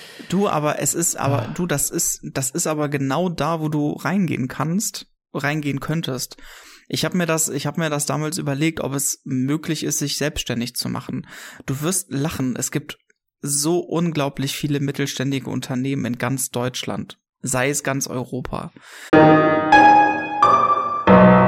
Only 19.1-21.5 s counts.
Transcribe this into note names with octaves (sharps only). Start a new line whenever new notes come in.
D#3
G#5
D6
B1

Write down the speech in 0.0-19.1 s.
Du, aber es ist, aber ah. du, das ist, das ist aber genau da, wo du reingehen kannst, reingehen könntest. Ich habe mir das, ich habe mir das damals überlegt, ob es möglich ist, sich selbstständig zu machen. Du wirst lachen. Es gibt so unglaublich viele mittelständige Unternehmen in ganz Deutschland, sei es ganz Europa,